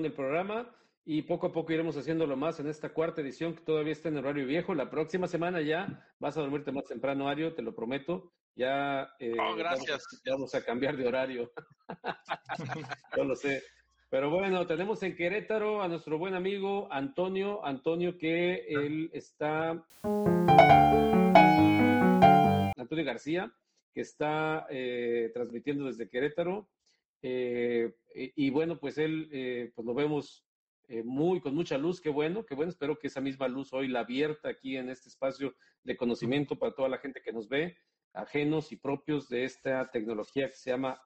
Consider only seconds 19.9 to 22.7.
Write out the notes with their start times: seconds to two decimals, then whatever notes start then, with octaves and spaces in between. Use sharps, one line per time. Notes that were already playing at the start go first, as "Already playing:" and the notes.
20.04 G#3
20.26 F3
20.48 D3 G5
20.58 F#5
20.69 D2 F5 G5
20.92 A3
21.13 F#3
21.35 D#3 F#5 G#5
21.57 G#2
21.79 B3
22.01 F#3
22.22 D3 F5 G5
22.44 G2